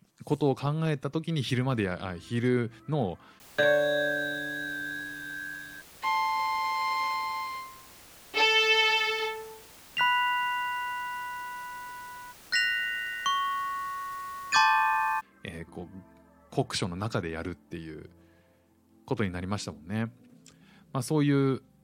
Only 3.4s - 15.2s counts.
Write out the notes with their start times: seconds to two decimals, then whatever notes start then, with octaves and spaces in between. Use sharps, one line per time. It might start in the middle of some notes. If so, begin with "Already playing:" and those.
3.58 D3 C#5 G6 G#6
6.03 A5 C6
8.36 A4
9.97 B5 F#6 B6 F7
12.52 F#6 A#6 B6 F7
13.26 C#6
14.52 A5 C6 D6 G6 A6 D#7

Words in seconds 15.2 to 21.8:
えーこう国書の中でやるっていうことになりましたもんね、まあ、そういう